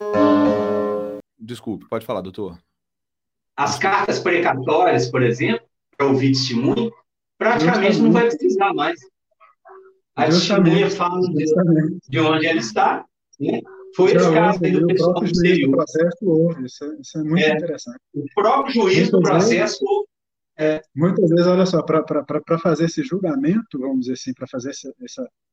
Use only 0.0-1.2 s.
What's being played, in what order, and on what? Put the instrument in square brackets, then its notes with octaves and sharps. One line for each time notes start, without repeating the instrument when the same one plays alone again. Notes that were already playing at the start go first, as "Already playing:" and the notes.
Already playing: [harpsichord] G#3
[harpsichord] G#2 [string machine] D4
[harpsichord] G#2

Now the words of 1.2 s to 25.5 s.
Desculpe, pode falar, doutor. As cartas precatórias, por exemplo, para ouvir testemunho, praticamente Justamente. não vai precisar mais. A testemunha fala de, de onde ela está, né? Foi esse caso aí do pessoal do exterior. processo houve, isso, é, isso é muito é, interessante. O próprio juiz do processo houve. É. Muitas vezes, olha só, para fazer esse julgamento, vamos dizer assim, para fazer essa, essa,